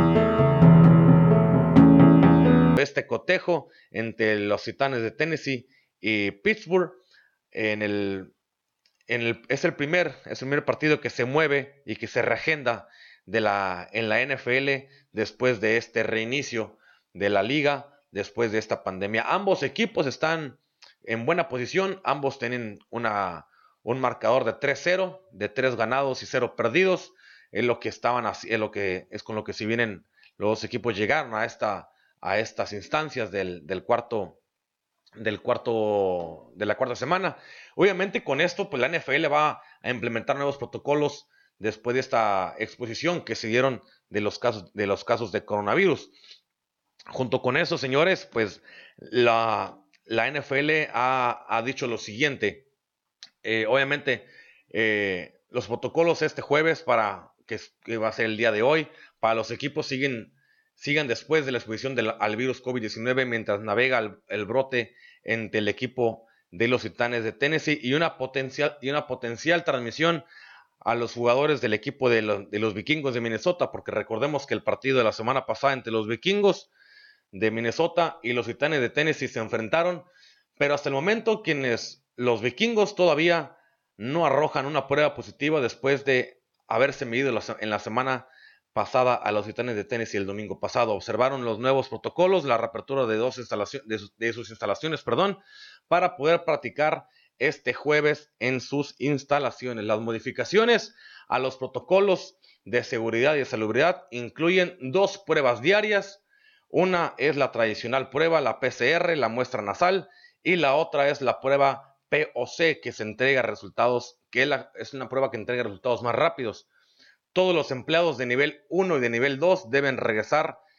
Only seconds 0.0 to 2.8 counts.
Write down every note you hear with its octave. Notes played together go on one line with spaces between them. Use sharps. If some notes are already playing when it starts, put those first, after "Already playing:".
Already playing: E2
E3 A3
C#3 A3
E1 E3
E1 E3
E1
A3
E1
E2 A3 C#4
E2
E2
B3